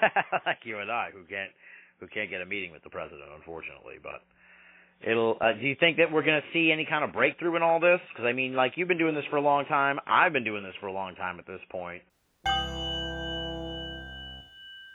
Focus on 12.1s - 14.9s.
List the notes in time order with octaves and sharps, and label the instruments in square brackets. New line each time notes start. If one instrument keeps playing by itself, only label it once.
[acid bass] C2 [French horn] E3 [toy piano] G5 D#6 [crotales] G6 F#7